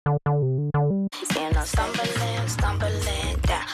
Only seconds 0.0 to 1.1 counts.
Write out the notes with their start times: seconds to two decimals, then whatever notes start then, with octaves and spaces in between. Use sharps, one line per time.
0.06 D3
0.26 D3
0.42 C3
0.58 D3
0.74 D3
0.90 G3